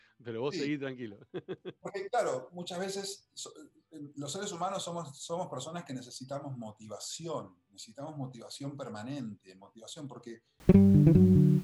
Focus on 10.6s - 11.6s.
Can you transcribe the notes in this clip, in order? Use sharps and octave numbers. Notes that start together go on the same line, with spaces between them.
F#3
G2 G3
D3
E3
G2 F#3
D3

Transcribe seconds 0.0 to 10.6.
pero vos seguís tranquilo. Porque, claro, muchas veces los seres humanos somos, somos personas que necesitamos motivación, necesitamos motivación permanente, motivación, porque,